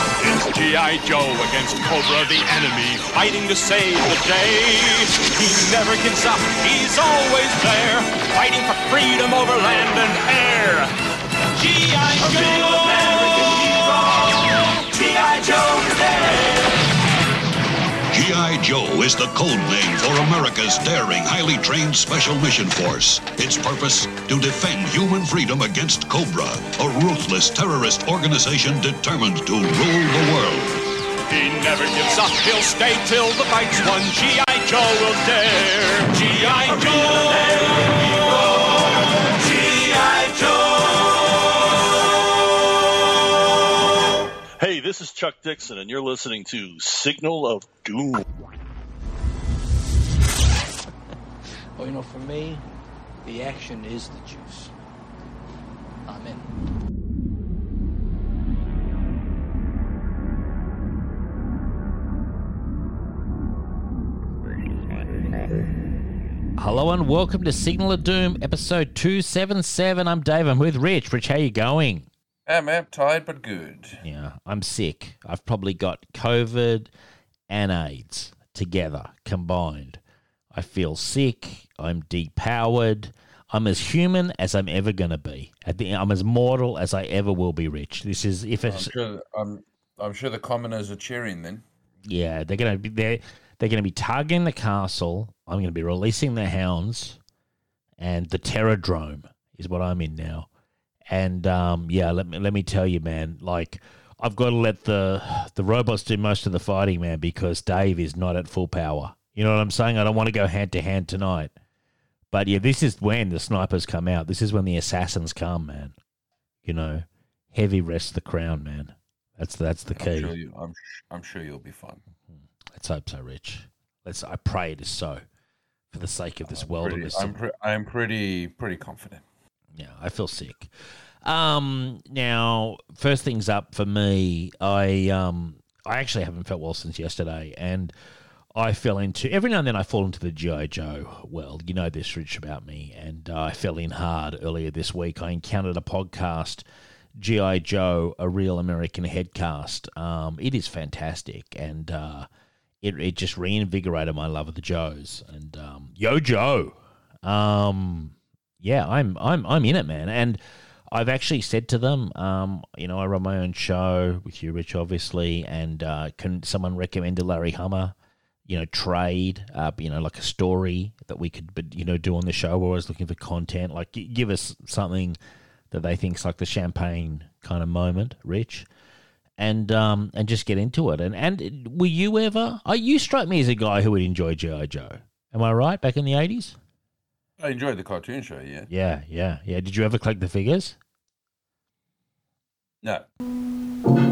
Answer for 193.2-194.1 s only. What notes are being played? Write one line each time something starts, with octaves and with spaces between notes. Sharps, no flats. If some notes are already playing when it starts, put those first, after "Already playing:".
Already playing: B3
C#3 F3 A#3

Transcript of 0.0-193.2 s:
It's G.I. Joe against Cobra the enemy, fighting to save the day. He never gives up, he's always there, fighting for freedom over land and air. G.I. Joe! G.I. Joe is there. G.I. Joe is the code name for America's daring, highly trained Special Mission Force. Its purpose? To defend human freedom against Cobra, a ruthless terrorist organization determined to rule the world. He never gives up, he'll stay till the fight's won. G.I. Joe will dare. G.I. Joe! This is Chuck Dixon, and you're listening to Signal of Doom. Well, you know, for me, the action is the juice. I'm in. Hello and welcome to Signal of Doom, episode 277. I'm Dave. I'm with Rich. Rich, how you going? I'm tired but good. Yeah, I'm sick. I've probably got COVID and AIDS together, combined. I feel sick. I'm depowered. I'm as human as I'm ever going to be. At the, I'm as mortal as I ever will be, Rich. This is if I'm it's sure. I'm. I'm sure the commoners are cheering. Then yeah, they're going to be they're they're going to be targeting the castle. I'm going to be releasing the hounds, and the Terrordrome is what I'm in now. And um, yeah, let me let me tell you, man. Like I've got to let the the robots do most of the fighting, man, because Dave is not at full power. You know what I'm saying? I don't want to go hand to hand tonight. But yeah, this is when the snipers come out. This is when the assassins come, man. You know, heavy rests the crown, man. That's that's the I'm key. sure you. I'm. I'm sure you'll be fine. Let's hope so, Rich. Let's. I pray it is so, for the sake of this world Pretty. I'm. Pre- I'm pretty. Pretty confident. Yeah, I feel sick. Um, now, first things up for me, I um, I actually haven't felt well since yesterday, and I fell into every now and then I fall into the GI Joe world. You know this, Rich, about me, and uh, I fell in hard earlier this week. I encountered a podcast, GI Joe, a real American headcast. Um, it is fantastic, and uh, it it just reinvigorated my love of the Joes. And um, Yo Joe, um, yeah, I'm I'm I'm in it, man, and. I've actually said to them, um, you know, I run my own show with you, Rich, obviously, and uh, can someone recommend a Larry Hama, you know, trade, uh, you know, like a story that we could, but you know, do on the show. We're always looking for content. Like, give us something that they think's like the champagne kind of moment, Rich, and um, and just get into it. And and were you ever? Oh, you strike me as a guy who would enjoy GI Joe. Am I right? Back in the eighties. I enjoyed the cartoon show. Yeah. Yeah, yeah, yeah. Did you ever collect the figures? No.